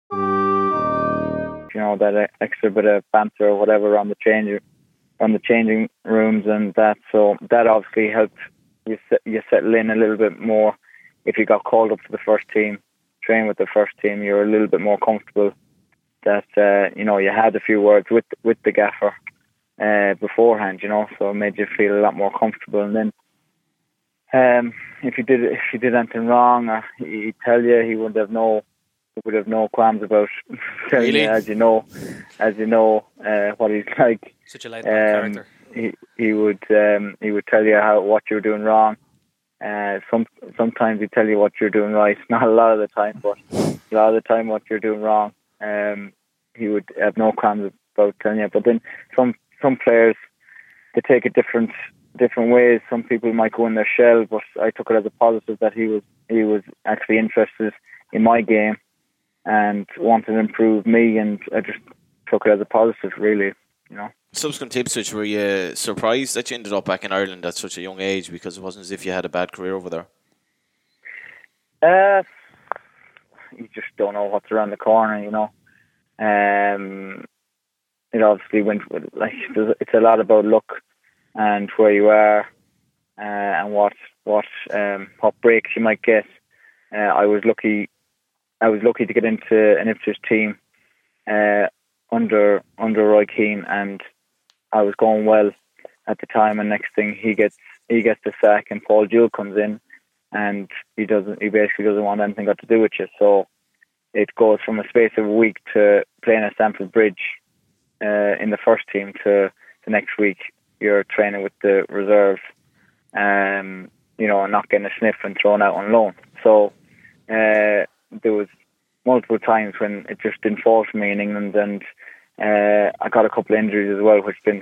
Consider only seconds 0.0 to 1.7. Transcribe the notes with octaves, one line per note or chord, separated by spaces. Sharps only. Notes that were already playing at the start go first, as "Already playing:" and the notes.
G2 G4 D6
D#1 D#4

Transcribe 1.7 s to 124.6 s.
you know, that extra bit of banter or whatever on the change on the changing rooms and that. So that obviously helped you you settle in a little bit more. If you got called up to the first team, train with the first team, you're a little bit more comfortable. That uh, you know you had a few words with with the gaffer uh, beforehand, you know, so it made you feel a lot more comfortable. And then um, if you did if you did anything wrong, or he'd tell you he wouldn't have no would have no qualms about telling really? you, as you know, as you know uh, what he's like. Such a laid um, character. He he would um, he would tell you how what you're doing wrong, uh, some sometimes he tell you what you're doing right. Not a lot of the time, but a lot of the time what you're doing wrong. Um, he would have no qualms about telling you. But then some some players they take it different different ways. Some people might go in their shell, but I took it as a positive that he was he was actually interested in my game and wanted to improve me, and I just took it as a positive, really. You know. Subsequent to Ipswich, were you surprised that you ended up back in Ireland at such a young age? Because it wasn't as if you had a bad career over there. Uh, you just don't know what's around the corner, you know. Um, it obviously went with, like it's a lot about luck and where you are uh, and what what um, what breaks you might get. Uh, I was lucky. I was lucky to get into an Ipswich team uh, under under Roy Keane, and I was going well at the time. And next thing, he gets he gets the sack, and Paul Jewell comes in, and he doesn't. He basically doesn't want anything got to do with you. So it goes from a space of a week to playing at Stamford Bridge uh, in the first team to the next week you're training with the reserve, um, you know, not getting a sniff and thrown out on loan. So uh, there was multiple times when it just didn't fall for me in England, and uh, I got a couple of injuries as well, which didn't